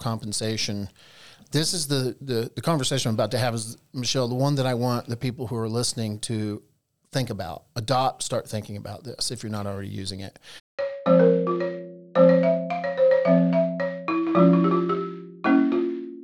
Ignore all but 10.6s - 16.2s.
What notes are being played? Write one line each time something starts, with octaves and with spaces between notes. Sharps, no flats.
C#5
F3 G#3 C4 C5
A#4
F4
C#5
F3 G#3 C4 C5
C#5
E5
F5
C#5
C5
C#5
F3 C4 E5
E5
C#5
E4
E4
F3 G#3 C#4 F4
E4
G4
F4
G4
G3 A#3 C#4 E4
F4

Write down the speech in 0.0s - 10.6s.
compensation. This is the, the the conversation I'm about to have is Michelle, the one that I want the people who are listening to think about, adopt, start thinking about this if you're not already using it.